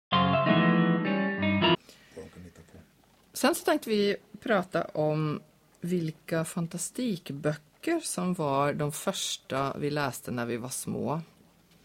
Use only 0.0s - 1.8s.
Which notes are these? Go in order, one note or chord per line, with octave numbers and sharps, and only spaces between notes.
F#2 C#3 C5 F5 C6
E5
E3 F3 G#3 A3 B3 D#4
G3 C#4
G2 D#4
F2 E3 E4 F4 A#4 A#5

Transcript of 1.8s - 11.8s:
vad de kan hitta på. Sen så tänkte vi prata om vilka fantastikböcker som var de första vi läste när vi var små.